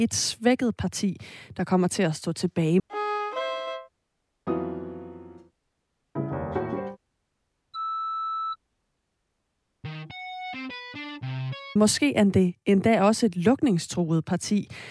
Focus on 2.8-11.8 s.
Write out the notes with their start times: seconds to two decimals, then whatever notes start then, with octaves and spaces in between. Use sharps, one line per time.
2.92 G#4
3.34 C5 E5
4.47 F2 E3 F#3 B3 F4 D#6
6.15 C2 C#3 E4
6.31 F1 D#2
6.55 D#2 A2 F#4
6.73 G3 C5
7.74 E6
9.85 D#3
10.11 F#5
10.54 C4
10.70 B4
10.95 D4
11.23 C3
11.53 C#5